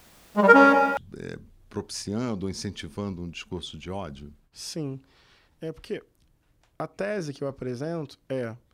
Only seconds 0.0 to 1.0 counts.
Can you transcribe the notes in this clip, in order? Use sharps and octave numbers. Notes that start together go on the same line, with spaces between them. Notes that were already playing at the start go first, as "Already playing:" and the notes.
G#3
G3
A#4
C#4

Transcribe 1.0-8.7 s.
é, propiciando, incentivando um discurso de ódio? Sim. É porque a tese que eu apresento é: